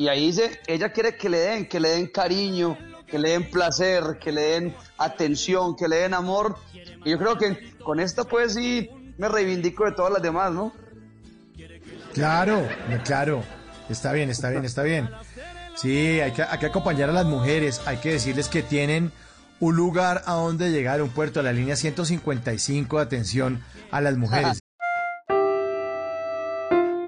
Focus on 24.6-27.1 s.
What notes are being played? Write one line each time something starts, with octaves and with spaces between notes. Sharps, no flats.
F5
G4 E5
F4